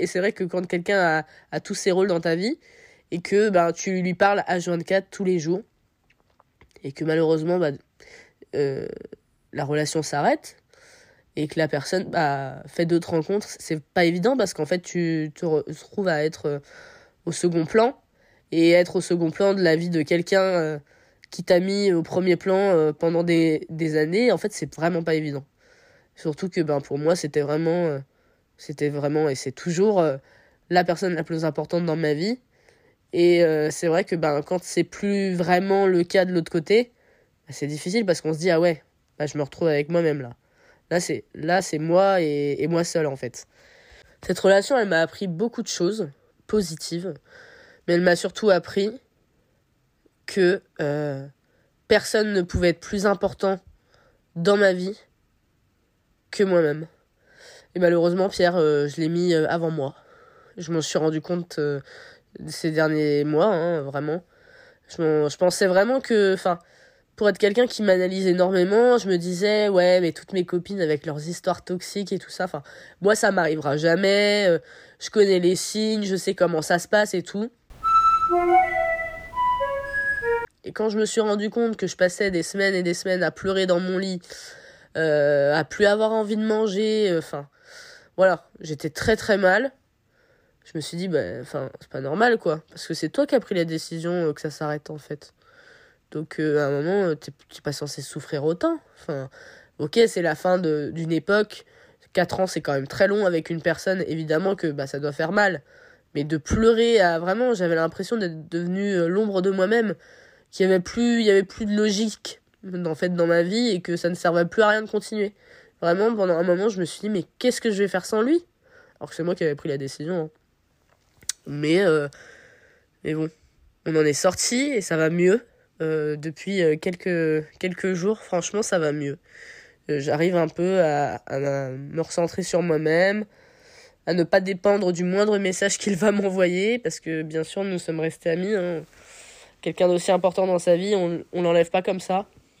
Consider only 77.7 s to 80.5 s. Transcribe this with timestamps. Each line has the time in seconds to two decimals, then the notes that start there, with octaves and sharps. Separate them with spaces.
77.83 E6
78.29 F4
78.47 F#5
78.61 E5
79.33 B5
79.60 C#5
79.82 G#6
80.22 A#4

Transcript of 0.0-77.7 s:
Et c'est vrai que quand quelqu'un a, tous ses rôles dans ta vie, et que ben, tu lui parles à 24 tous les jours, et que malheureusement bah, euh, la relation s'arrête, et que la personne bah, fait d'autres rencontres, c'est pas évident parce qu'en fait tu te retrouves à être euh, au second plan et être au second plan de la vie de quelqu'un euh, qui t'a mis au premier plan euh, pendant des, des années, en fait, c'est vraiment pas évident. Surtout que ben pour moi, c'était vraiment c'était vraiment et c'est toujours la personne la plus importante dans ma vie. Et c'est vrai que ben quand c'est plus vraiment le cas de l'autre côté, ben, c'est difficile parce qu'on se dit ah ouais, ben, je me retrouve avec moi-même là. Là c'est là c'est moi et, moi seul en fait. Cette relation, elle m'a appris beaucoup de choses positives mais elle m'a surtout appris que euh, personne ne pouvait être plus important dans ma vie que moi-même. Et malheureusement, Pierre, euh, je l'ai mis euh, avant moi. Je m'en suis rendu compte ces derniers mois, hein, vraiment. Je, je, pensais vraiment que, enfin, pour être quelqu'un qui m'analyse énormément, je me disais, ouais, mais toutes mes copines avec leurs histoires toxiques et tout ça, enfin, moi, ça m'arrivera jamais. je connais les signes, je sais comment ça se passe et tout.